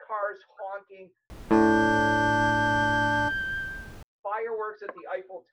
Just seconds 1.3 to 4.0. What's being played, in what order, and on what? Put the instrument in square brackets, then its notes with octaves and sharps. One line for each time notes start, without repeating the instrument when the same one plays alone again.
[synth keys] A2 [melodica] D4 [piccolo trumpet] G6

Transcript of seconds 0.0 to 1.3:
cars honking